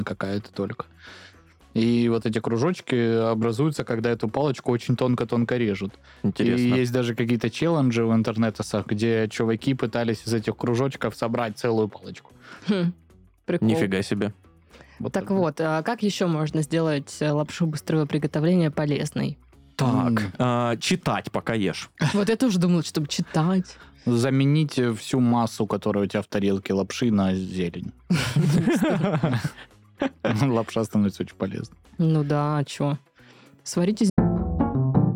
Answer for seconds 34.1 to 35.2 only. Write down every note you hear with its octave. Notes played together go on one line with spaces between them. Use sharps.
A1 F3 A3
B1 E2
F#1 A#3 C#4
C3
A#2 D3 F3 G3